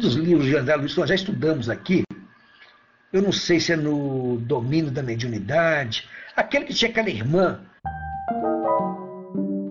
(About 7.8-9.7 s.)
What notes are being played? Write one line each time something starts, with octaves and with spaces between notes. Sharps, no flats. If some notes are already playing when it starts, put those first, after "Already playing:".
D#2 G5 G6
A#3 F5
E4 A4 D#5 G5
C#5 D#5 F#5 G5 B5
F#3
G3 D4